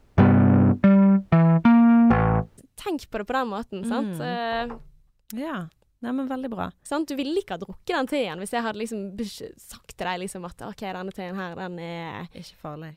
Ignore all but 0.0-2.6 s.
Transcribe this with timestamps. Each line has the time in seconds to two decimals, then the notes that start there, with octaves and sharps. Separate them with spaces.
0.18 G2 C3 G3 B3
0.84 G3
1.32 E3
1.65 A#3
2.10 A1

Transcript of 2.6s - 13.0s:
tenk på det på den måten. Sant? Mm. Uh, Ja. Neimen, veldig bra. Sant? Du ville ikke ha drukket den teen hvis jeg hadde liksom sagt til deg liksom at ok, denne teen her, den er Ikke farlig.